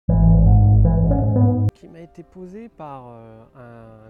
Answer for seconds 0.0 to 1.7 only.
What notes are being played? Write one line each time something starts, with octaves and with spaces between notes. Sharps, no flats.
G#1 E3
G#1
G#2
G#1
G#1 E3
G#2
C#4
G#2
B3
G#2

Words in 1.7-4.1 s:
qui m'a été posée par euh,